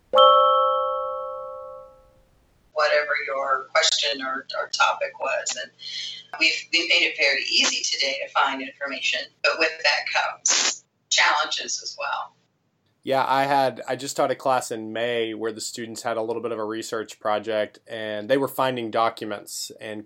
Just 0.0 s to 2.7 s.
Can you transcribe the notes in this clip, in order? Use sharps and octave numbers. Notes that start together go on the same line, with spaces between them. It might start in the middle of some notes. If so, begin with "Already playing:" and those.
C5 D5 G#5 C#6 E6 G7